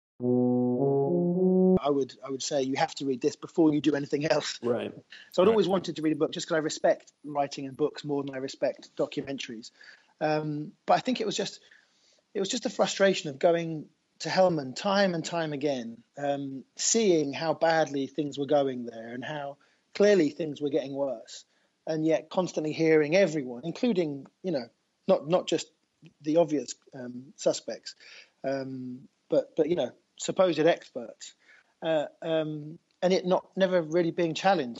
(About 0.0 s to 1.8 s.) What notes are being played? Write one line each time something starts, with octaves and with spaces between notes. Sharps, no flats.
B2
C#3
F3
F#3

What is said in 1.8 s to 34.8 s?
I, would I would say you have to read this before you do anything else. Right. So I'd right. always wanted to read a book just because I respect writing and books more than I respect documentaries. Um, but I think it was just it was just a frustration of going to Helmand time and time again, um, seeing how badly things were going there and how clearly things were getting worse and yet constantly hearing everyone, including you know not not just the obvious um, suspects, um, but but you know supposed experts, uh, um, and it not never really being challenged.